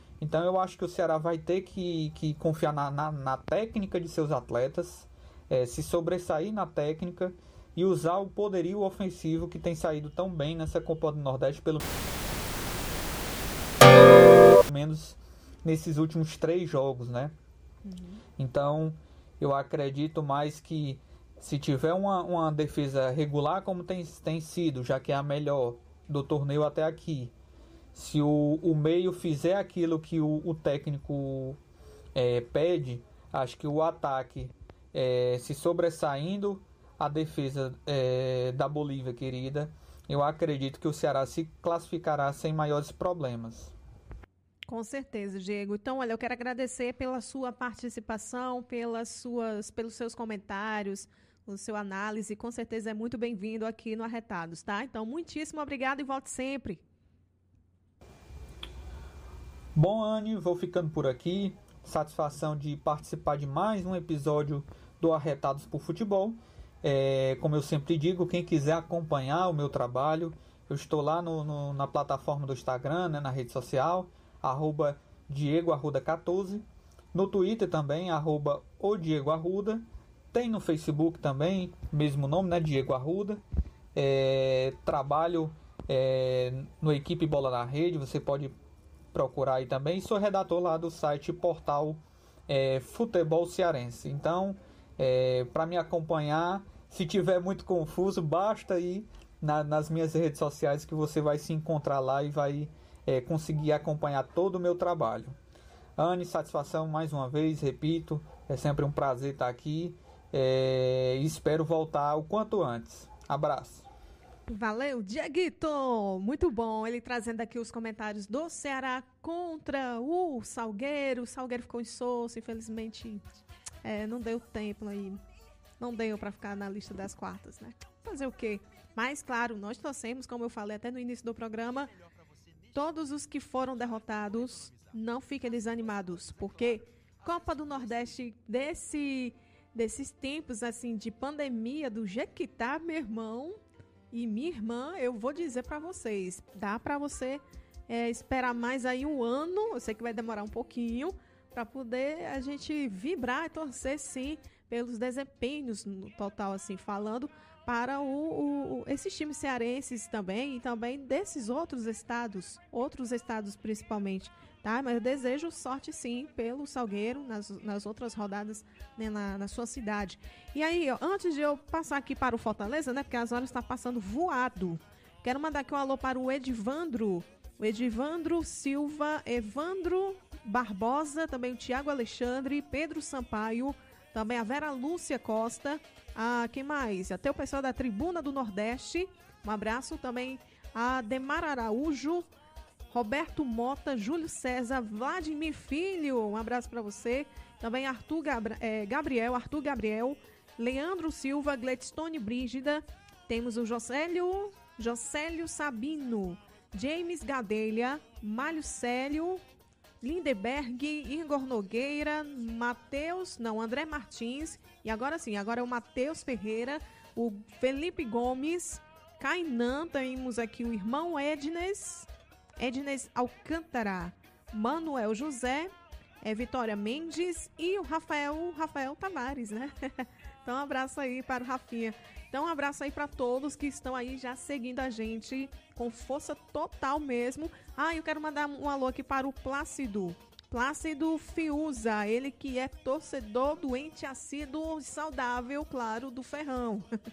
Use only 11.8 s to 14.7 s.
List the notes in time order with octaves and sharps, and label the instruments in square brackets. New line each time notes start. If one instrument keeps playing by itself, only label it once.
[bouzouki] C3 F3 A#3 [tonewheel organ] B4 D5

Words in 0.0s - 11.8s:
Então eu acho que o Ceará vai ter que, que confiar na, na, na técnica de seus atletas, é, se sobressair na técnica e usar o poderio ofensivo que tem saído tão bem nessa Copa do Nordeste, pelo